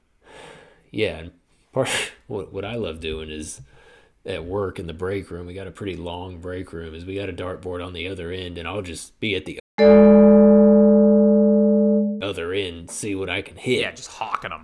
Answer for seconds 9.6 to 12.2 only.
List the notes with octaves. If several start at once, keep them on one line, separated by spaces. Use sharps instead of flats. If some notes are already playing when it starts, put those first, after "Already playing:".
G#3 A4 D5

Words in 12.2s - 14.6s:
other end, see what I can hit. Yeah, just hawking them.